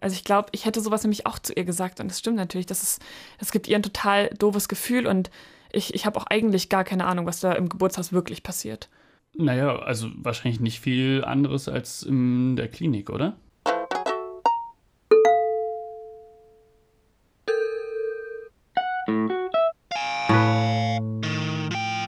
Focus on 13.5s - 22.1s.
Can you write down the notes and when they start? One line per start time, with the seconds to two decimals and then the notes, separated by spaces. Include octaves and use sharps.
13.66 E3 F3 A3
13.91 F#3 G#4
14.06 F#4 A4 E5
14.46 A#5
15.11 A4
15.25 F5
17.48 A4 A#4 G6
18.77 F#5
19.08 A2
19.30 F#4
19.54 E5
19.92 F5 G#5
20.29 A2 B4
21.23 D#3
21.71 F3 G5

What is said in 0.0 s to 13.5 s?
Also ich glaube, ich hätte sowas nämlich auch zu ihr gesagt und das stimmt natürlich. Das, ist, das gibt ihr ein total doofes Gefühl und ich, ich habe auch eigentlich gar keine Ahnung, was da im Geburtshaus wirklich passiert. Naja, also wahrscheinlich nicht viel anderes als in der Klinik, oder?